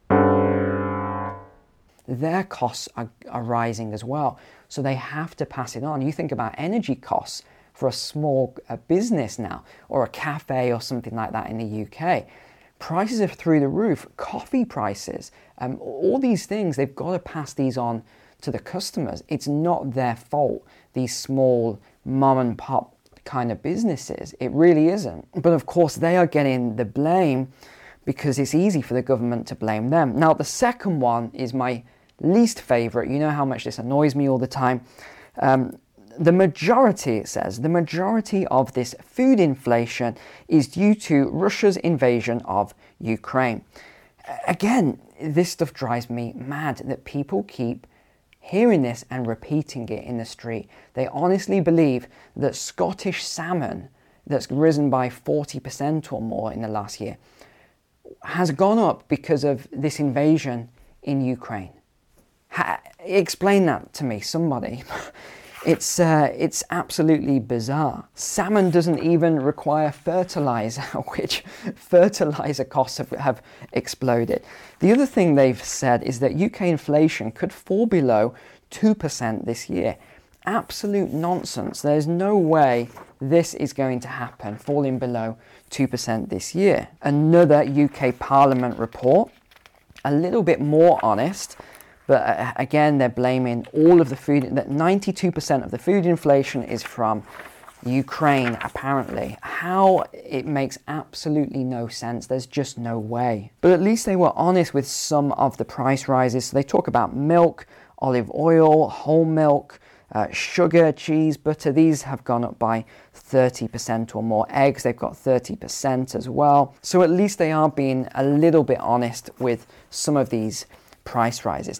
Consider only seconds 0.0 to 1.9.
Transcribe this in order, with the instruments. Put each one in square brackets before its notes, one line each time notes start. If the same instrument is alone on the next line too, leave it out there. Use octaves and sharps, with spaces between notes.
[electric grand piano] G2 C#4 A4 C5 F#5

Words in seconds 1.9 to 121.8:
their costs are, are rising as well. So they have to pass it on. You think about energy costs for a small uh, business now, or a cafe or something like that in the UK. Prices are through the roof. Coffee prices, um, all these things, they've got to pass these on to the customers. It's not their fault, these small mom and pop kind of businesses. It really isn't. But of course, they are getting the blame because it's easy for the government to blame them. Now, the second one is my least favorite. You know how much this annoys me all the time. Um, the majority, it says, the majority of this food inflation is due to Russia's invasion of Ukraine. Again, this stuff drives me mad that people keep hearing this and repeating it in the street. They honestly believe that Scottish salmon, that's risen by 40% or more in the last year, has gone up because of this invasion in Ukraine. Ha- explain that to me, somebody. It's, uh, it's absolutely bizarre. Salmon doesn't even require fertilizer, which fertilizer costs have, have exploded. The other thing they've said is that UK inflation could fall below 2% this year. Absolute nonsense. There's no way this is going to happen, falling below 2% this year. Another UK Parliament report, a little bit more honest but uh, again, they're blaming all of the food, that 92% of the food inflation is from Ukraine, apparently. How it makes absolutely no sense. There's just no way. But at least they were honest with some of the price rises. So they talk about milk, olive oil, whole milk, uh, sugar, cheese, butter. These have gone up by 30% or more. Eggs, they've got 30% as well. So at least they are being a little bit honest with some of these price rises.